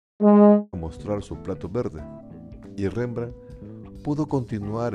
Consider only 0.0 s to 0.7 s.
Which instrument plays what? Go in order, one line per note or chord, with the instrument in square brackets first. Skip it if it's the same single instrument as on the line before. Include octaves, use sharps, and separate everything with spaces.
[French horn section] G#3